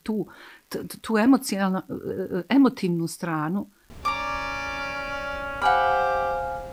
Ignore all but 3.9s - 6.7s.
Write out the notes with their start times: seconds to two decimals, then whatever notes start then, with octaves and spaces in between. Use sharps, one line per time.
4.05 C#4 D5 A#5 D6
5.62 G4 C5 F5 F#5 G#5 B5 F6